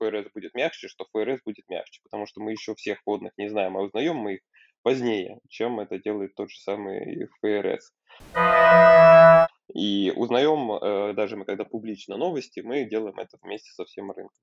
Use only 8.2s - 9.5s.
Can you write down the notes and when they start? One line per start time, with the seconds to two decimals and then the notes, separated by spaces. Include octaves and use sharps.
8.35 F3 B4 D#5 E5
8.93 E3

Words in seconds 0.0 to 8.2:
ФРС будет мягче, что ФРС будет мягче, потому что мы еще всех водных не знаем, а узнаем мы их позднее, чем это делает тот же самый ФРС.